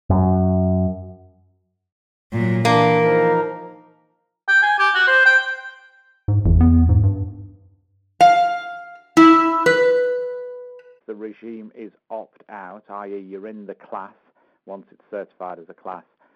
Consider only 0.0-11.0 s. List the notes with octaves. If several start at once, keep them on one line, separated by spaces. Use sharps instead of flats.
F#2
A#2 F#3
E3 A#3 D4
F3 D#4 A#4
G5
G#5
G4
F#4
C5
G5
G#2
G1 E2
B3
G#2
G2
F5
E4
B4